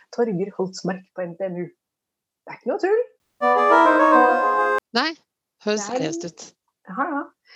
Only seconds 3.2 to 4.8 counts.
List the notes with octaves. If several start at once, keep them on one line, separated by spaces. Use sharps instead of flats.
B3 D5
G#4 D5
E4 A#4
D#4 C5
D#4 C#5
B3 C5
F4
G#4
G#4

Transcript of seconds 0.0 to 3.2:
Torger Holtsmark på NTNU. Det er ikke noe tull.